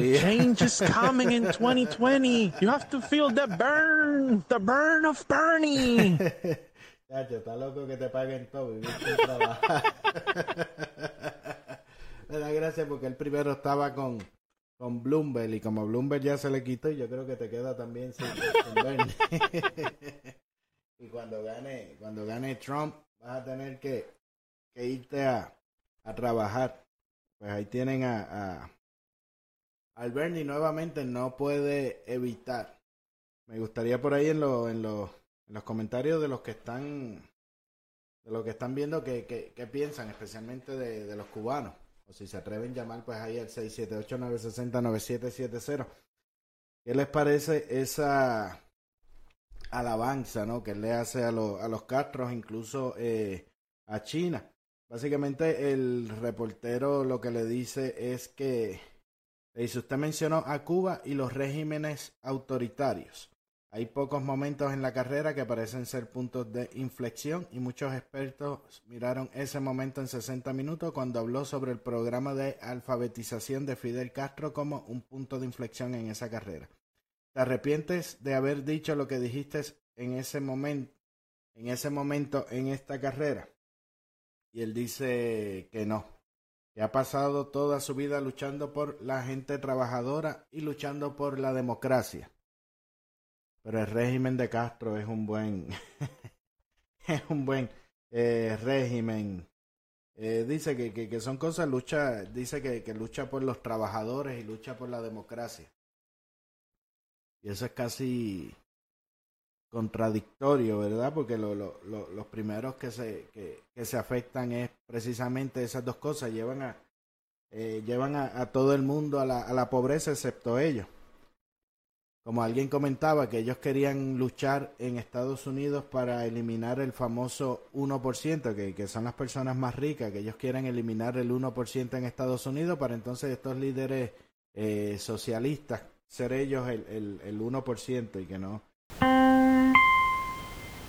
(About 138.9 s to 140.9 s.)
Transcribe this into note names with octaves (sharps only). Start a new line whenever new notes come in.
C4
C6